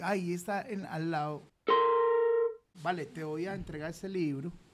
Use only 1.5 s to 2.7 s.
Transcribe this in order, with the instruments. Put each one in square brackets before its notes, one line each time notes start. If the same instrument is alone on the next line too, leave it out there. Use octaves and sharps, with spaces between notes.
[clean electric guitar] A4 A#4 C6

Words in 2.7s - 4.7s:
Vale, te voy a entregar este libro.